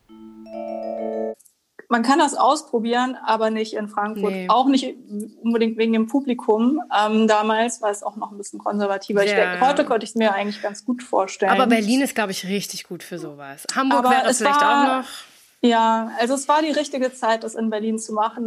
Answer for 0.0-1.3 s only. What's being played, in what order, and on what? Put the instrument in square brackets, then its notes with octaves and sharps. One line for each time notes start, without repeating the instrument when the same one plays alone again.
[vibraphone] A3 E4
E5
A3 E4 D5 F5
C#5 E5
A#4 D5
A3 E4 A4 C#5
A4 C#5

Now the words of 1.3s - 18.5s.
man kann das ausprobieren, aber nicht in Frankfurt. Nee. Auch nicht unbedingt wegen dem Publikum. Ähm, damals war es auch noch ein bisschen konservativer. Ja. Ich denke, heute konnte ich es mir eigentlich ganz gut vorstellen. Aber Berlin ist, glaube ich, richtig gut für sowas. Hamburg wäre es vielleicht war, auch noch. Ja, also es war die richtige Zeit, das in Berlin zu machen.